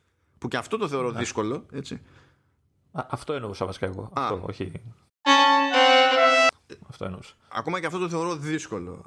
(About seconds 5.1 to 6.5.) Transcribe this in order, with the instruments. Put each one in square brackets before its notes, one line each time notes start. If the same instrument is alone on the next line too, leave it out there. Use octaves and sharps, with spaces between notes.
[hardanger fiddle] C#4 [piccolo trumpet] A5
[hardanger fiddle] C4 [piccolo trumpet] F#5
[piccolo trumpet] E5